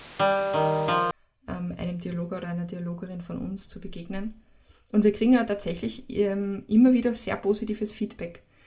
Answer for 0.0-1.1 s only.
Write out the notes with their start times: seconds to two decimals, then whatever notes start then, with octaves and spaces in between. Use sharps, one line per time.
0.19 G3
0.54 D#3
0.88 F3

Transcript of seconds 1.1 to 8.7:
ähm, einem Dialoger oder einer Dialogerin von uns zu begegnen. Und wir kriegen ja tatsächlich ähm, immer wieder sehr positives Feedback,